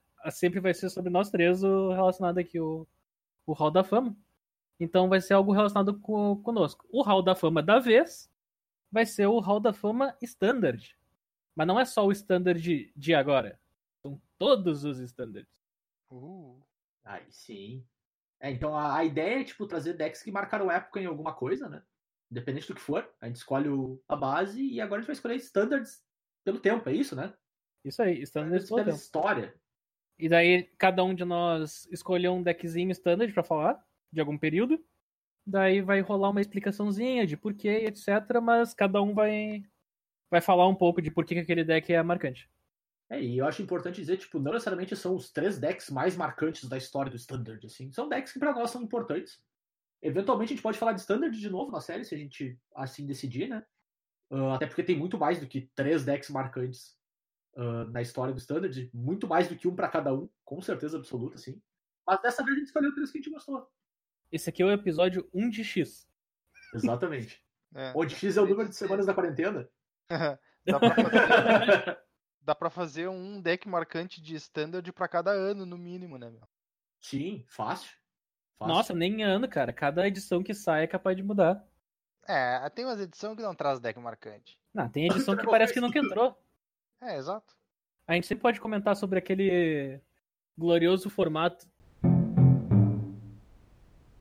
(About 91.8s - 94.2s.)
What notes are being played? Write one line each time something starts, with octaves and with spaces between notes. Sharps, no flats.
C3 F3 A3
C3 F3 A3
A2 G3 D4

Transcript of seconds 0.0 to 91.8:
sempre vai ser sobre nós três o relacionado aqui, o, o Hall da Fama. Então vai ser algo relacionado com, conosco. O Hall da Fama da vez vai ser o Hall da Fama Standard. Mas não é só o Standard de, de agora. São todos os Standards. Uhul. Aí sim. É, então a, a ideia é tipo trazer decks que marcaram época em alguma coisa, né? Independente do que for. A gente escolhe o- a base e agora a gente vai escolher standards pelo tempo, é isso, né? Isso aí, Standard Standards pela todo. história. E daí cada um de nós escolheu um deckzinho standard pra falar de algum período. Daí vai rolar uma explicaçãozinha de porquê, etc. Mas cada um vai vai falar um pouco de por que aquele deck é marcante. É, e eu acho importante dizer, tipo, não necessariamente são os três decks mais marcantes da história do Standard, assim. São decks que pra nós são importantes. Eventualmente a gente pode falar de Standard de novo na série, se a gente assim decidir, né? Ah, até porque tem muito mais do que três decks marcantes ah, na história do Standard. Muito mais do que um pra cada um, com certeza absoluta, assim. Mas dessa vez a gente escolheu três que a gente gostou. Esse aqui é o episódio 1 de X. Exatamente. É. Onde X é o número de semanas da quarentena. Dá pra fazer, dá pra fazer um deck marcante de standard pra cada ano, no mínimo, né, meu? Sim, fácil. fácil. Nossa, nem ano, cara. Cada edição que sai é capaz de mudar. É, tem umas edições que não traz deck marcante. Não, tem edição que parece que nunca entrou. É, exato. A gente sempre pode comentar sobre aquele glorioso formato.